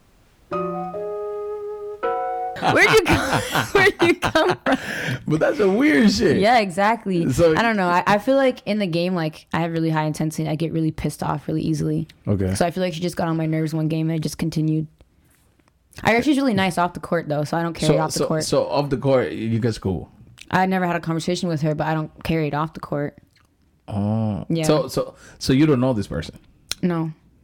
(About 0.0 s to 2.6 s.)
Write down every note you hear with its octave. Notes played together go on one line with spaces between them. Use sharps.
F3 F#4 D5 D#6
F#5
G#4 D#5
F4 A#4 C5 F#5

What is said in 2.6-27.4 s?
you come? Where'd you come from? But that's a weird shit. Yeah, exactly. So- I don't know. I, I feel like in the game, like I have really high intensity. I get really pissed off really easily. Okay. So I feel like she just got on my nerves one game and it just continued. I heard she's really nice off the court though, so I don't carry it So off the so court. so off the court, you guys cool. I never had a conversation with her, but I don't carry it off the court. Oh. Yeah. So so so you don't know this person. No.